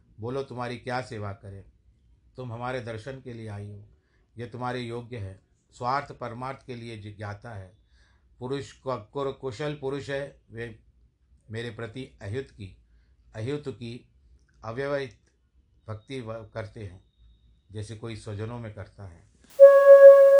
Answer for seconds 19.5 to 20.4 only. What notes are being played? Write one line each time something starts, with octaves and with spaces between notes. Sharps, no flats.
C#5